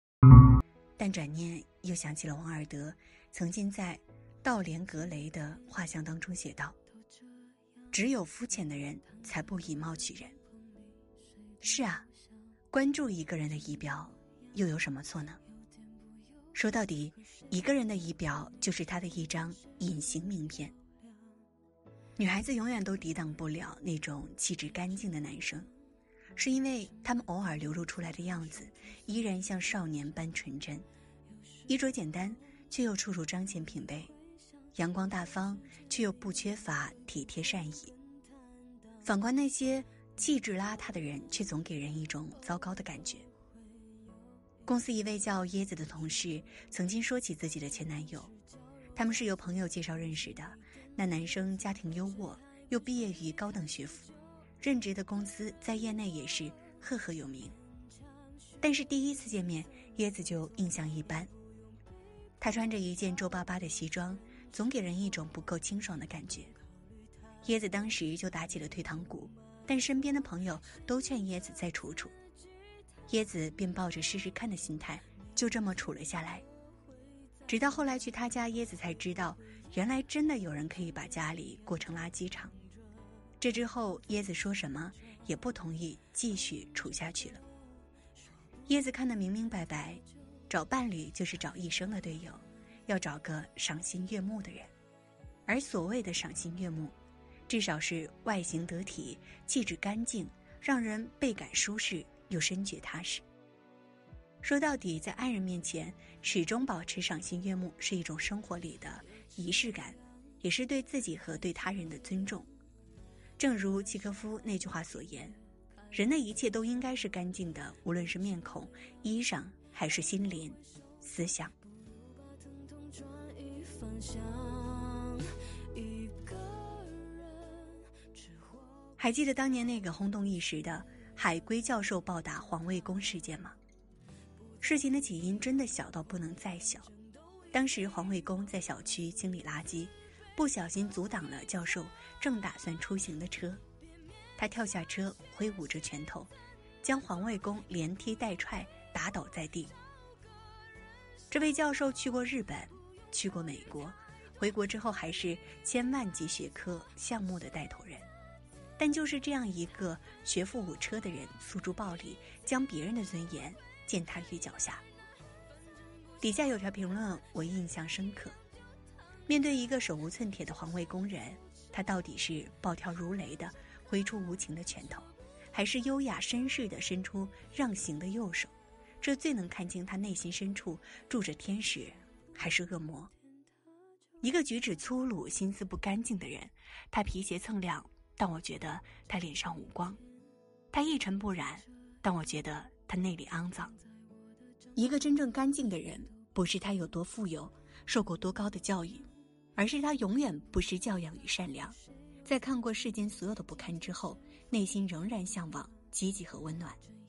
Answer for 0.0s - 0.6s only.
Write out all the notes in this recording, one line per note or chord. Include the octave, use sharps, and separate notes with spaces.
C3
A#1 A#2